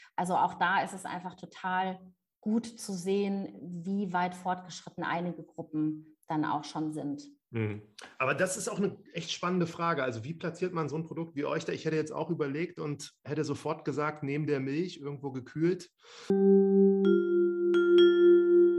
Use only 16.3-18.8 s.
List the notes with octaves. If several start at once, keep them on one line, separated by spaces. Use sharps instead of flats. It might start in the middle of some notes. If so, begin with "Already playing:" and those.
Already playing: G3 G4
F4
F4
F4